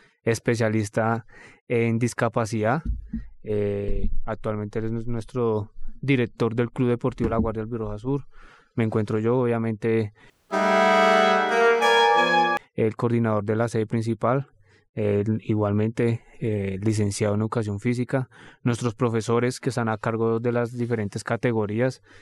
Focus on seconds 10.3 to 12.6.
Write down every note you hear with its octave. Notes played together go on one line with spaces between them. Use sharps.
G3 A3 D#4 G#4 E5 F#5
A#3
A#4 B4 D5 G#5
F3 B3 D5 G#5